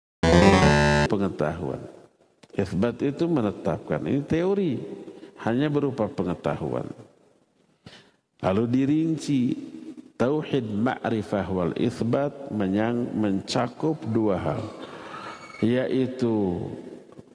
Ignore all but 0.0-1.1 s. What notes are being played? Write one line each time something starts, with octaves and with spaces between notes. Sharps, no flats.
E2 E3
F2 F3
G2 G3
F#2 F#3
D2 D3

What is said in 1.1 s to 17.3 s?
pengetahuan. Ithbat itu menetapkan. Ini teori, hanya berupa pengetahuan. Lalu dirinci tauhid ma'rifah wal ithbat menyang, mencakup dua hal. Yaitu